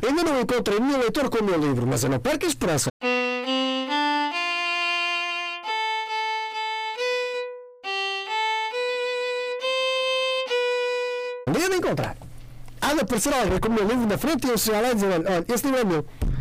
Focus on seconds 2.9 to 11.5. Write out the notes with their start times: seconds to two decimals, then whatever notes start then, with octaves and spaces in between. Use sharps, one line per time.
3.02 B3
3.45 C4
3.89 D4
4.33 F4
5.64 A4
6.08 A4
6.53 A4
6.97 B4
7.84 G4
8.28 A4
8.72 B4
9.60 C5
10.47 B4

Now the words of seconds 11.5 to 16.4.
Um dia de encontrar. Há de aparecer alguém com o meu livro na frente e eu chegar lá e dizer: olha, esse livro é meu.